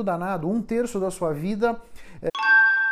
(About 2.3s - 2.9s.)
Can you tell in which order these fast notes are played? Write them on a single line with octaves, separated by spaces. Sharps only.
C#6 A5 G6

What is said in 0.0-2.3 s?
danado. Um terço da sua vida é,